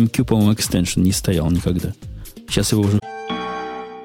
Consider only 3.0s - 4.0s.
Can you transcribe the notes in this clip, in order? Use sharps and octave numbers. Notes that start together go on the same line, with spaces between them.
A3 G5
B1 C#6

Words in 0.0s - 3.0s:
MQ, по-моему, extension не стоял никогда. Сейчас его уже